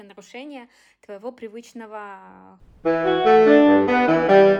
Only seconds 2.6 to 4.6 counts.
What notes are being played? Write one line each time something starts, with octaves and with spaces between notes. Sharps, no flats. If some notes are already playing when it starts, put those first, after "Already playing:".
E3
F#4
A3
D4
G2
B3
E3
G3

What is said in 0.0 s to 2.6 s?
нарушение твоего привычного